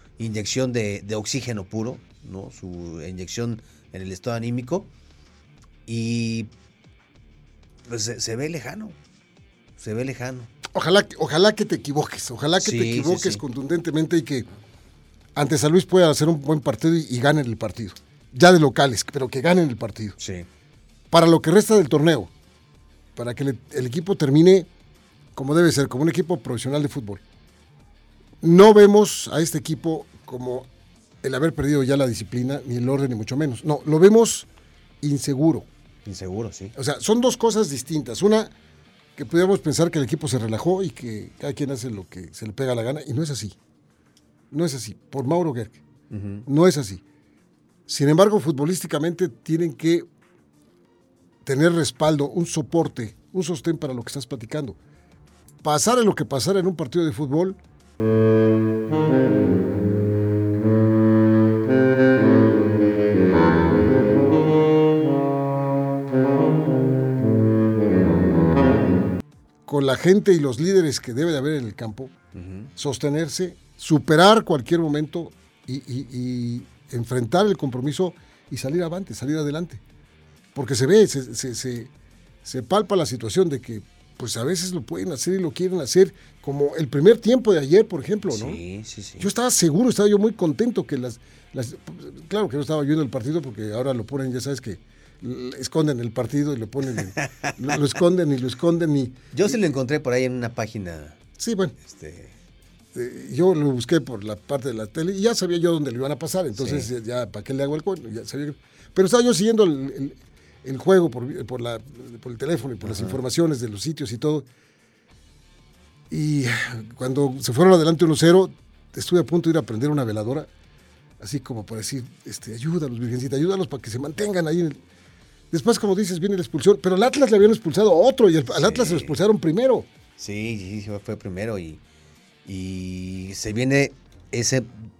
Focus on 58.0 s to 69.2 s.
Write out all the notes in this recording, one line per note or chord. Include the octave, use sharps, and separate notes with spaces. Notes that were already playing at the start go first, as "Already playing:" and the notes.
Already playing: A2
D#3
C3
G#2
F#2
G#2
A2
C3
C3
G#2
A2
G#2
G#2
G#2
F#2
E2
E2
G#2
C3
G#2
C#3
D#3
D#3
C#3
C3
C#3
D#3
D#3
C3
A2
G#2
F#2
E2
F#2
E2
C#3
C3
A2
G#2
F#2